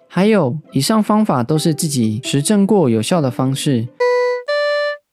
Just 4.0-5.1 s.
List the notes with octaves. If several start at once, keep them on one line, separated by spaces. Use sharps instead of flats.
B4
D5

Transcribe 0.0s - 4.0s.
还有，以上方法都是自己实证过有效的方式。